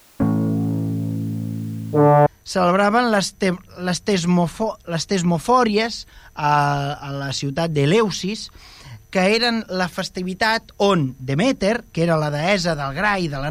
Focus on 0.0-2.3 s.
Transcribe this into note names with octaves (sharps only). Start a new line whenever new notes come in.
A2 E3 A3 C#4
D3